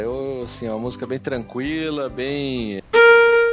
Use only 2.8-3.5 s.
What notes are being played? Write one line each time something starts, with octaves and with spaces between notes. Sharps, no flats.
A#4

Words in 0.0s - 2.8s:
Eu, assim, é uma música bem tranquila, bem.